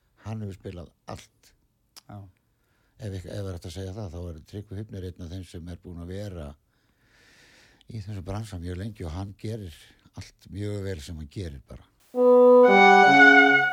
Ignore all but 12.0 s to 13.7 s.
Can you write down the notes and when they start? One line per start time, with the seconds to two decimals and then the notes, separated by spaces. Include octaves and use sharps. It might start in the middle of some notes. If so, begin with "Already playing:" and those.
12.16 B3
12.68 G3 F#5
13.06 C#3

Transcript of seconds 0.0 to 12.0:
hann hefur spilað allt. Já, ef, ef er hægt að segja það þá er Tryggvi Hupnir einn af þeim sem er búin að vera í þessu bransa mjög lengi og hann gerir allt mjög vel sem hann gerir bara